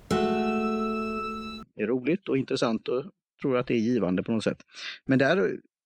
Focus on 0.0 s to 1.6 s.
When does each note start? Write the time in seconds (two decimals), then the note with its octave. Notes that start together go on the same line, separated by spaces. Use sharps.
0.11 G#3 A3 F#4 E6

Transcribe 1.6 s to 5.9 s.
är roligt och intressant och tror att det är givande på något sätt. Men där